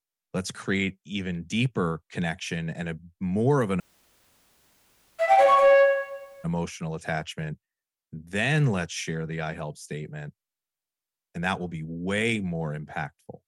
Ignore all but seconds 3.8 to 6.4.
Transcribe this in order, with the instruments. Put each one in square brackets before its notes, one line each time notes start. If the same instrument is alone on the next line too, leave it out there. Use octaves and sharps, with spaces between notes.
[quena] E5
G5
C#5
C#6
C#5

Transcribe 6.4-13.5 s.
emotional attachment. Then let's share the I help statement. And that will be way more impactful